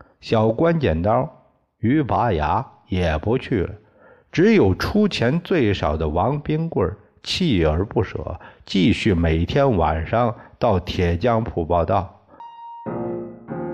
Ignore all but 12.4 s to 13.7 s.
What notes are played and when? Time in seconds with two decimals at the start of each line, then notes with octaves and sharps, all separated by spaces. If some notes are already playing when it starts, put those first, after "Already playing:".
Already playing: A#5
12.86 C2 A#2 F3 G#3
13.48 D#2 C#3 F3